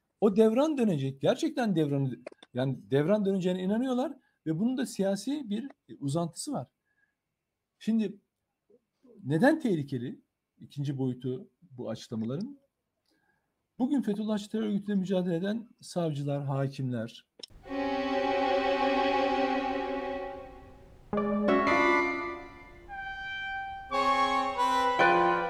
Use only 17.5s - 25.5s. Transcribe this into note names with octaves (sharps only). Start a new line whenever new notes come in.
C4 C#4 F#4 G4
G#3 D5
C#4 F#4 E5
D4 F4 D#5 B5 D6 C7
G5
C4 G#4 C#5 C#6
C4 B4 B5
F3 F4 B4 D5 G5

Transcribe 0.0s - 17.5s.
O devran dönecek. Gerçekten devran yani devran döneceğine inanıyorlar ve bunun da siyasi bir uzantısı var. Şimdi neden tehlikeli? İkinci boyutu bu açıklamaların. Bugün Fethullahçı terör örgütüyle mücadele eden savcılar, hakimler,